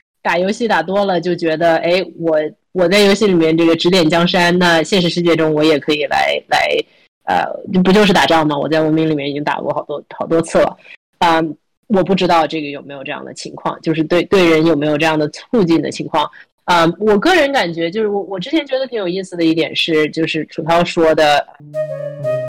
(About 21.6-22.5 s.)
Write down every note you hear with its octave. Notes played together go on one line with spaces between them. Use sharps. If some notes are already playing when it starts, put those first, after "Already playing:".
Already playing: D3
D#5
C#5
D5
C#3
C3 D#5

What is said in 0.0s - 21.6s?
打游戏打多了就觉得，哎，我我在游戏里面这个指点江山，那现实世界中我也可以来来。呃，不就是打仗吗？我在文明里面已经打过好多好多次了，啊，我不知道这个有没有这样的情况，就是对对人有没有这样的促进的情况啊？我个人感觉，就是我我之前觉得挺有意思的一点是，就是楚涛说的，